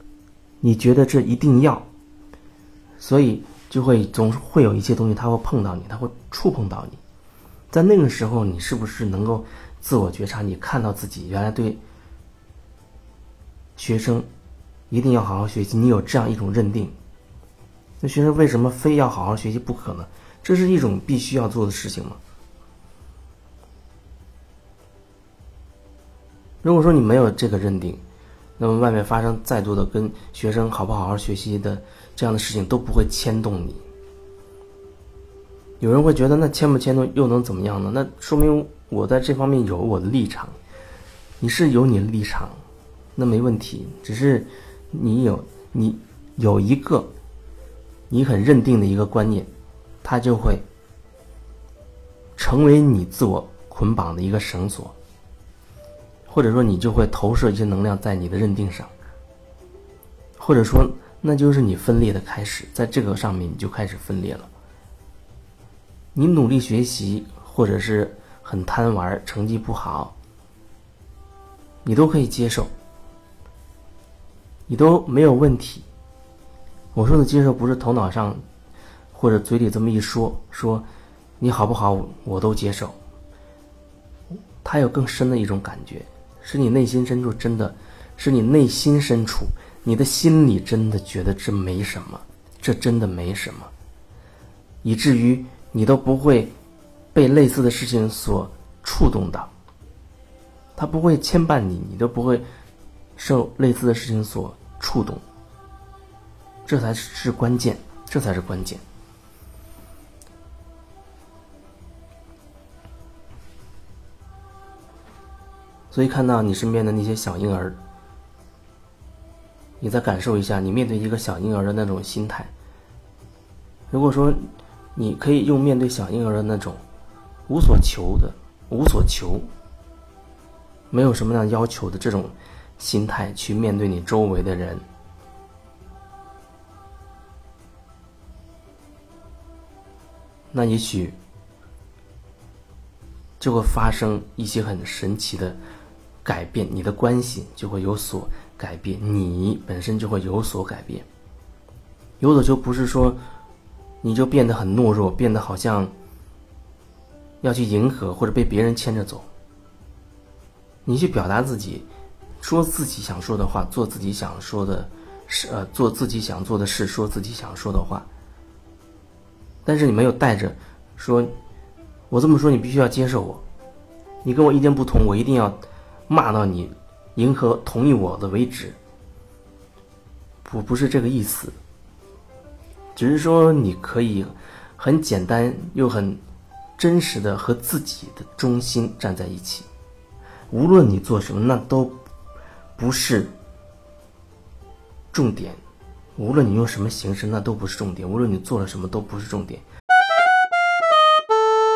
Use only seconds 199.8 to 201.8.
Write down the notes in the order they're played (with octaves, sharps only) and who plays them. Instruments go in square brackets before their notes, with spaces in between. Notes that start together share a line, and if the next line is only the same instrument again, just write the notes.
[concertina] F#5
G5
E5
F5
F#5
F5
E5
D#5
A4